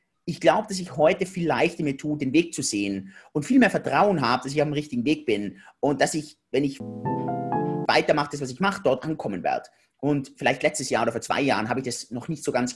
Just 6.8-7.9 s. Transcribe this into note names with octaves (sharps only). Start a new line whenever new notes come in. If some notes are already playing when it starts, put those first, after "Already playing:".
Already playing: A2 G#3 B3
C3 E3 G#3 B3 E4 A5
F5
D3 F3 A3 G#5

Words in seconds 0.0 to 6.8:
ich glaube, dass ich heute viel leichter mir tue, den Weg zu sehen und viel mehr Vertrauen habe, dass ich auf dem richtigen Weg bin und dass ich, wenn ich